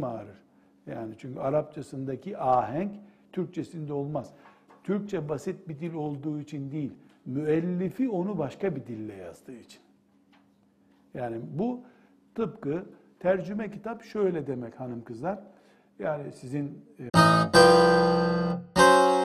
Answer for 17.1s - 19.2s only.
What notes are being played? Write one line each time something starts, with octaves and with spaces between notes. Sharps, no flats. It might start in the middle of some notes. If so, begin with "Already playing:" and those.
A1 D#4 D#5
C2 F3 B4 G5
F#3 C#4 C5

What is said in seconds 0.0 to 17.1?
ağrır. Yani çünkü Arapçasındaki ahenk Türkçesinde olmaz. Türkçe basit bir dil olduğu için değil, müellifi onu başka bir dille yazdığı için. Yani bu tıpkı tercüme kitap şöyle demek hanım kızlar. Yani sizin e,